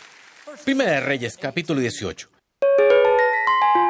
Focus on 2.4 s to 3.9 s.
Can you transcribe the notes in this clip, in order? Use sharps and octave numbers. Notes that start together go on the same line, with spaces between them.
C#5
G#4
B4
A5
A#6
B6
C6
G#5
F4